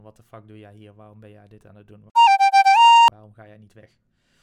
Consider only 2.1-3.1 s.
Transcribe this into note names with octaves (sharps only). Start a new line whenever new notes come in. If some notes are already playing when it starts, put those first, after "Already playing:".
A#5
G5
G5
G5
G5
A#5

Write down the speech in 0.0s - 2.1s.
wat de fuck doe jij hier? Waarom ben jij dit aan het doen?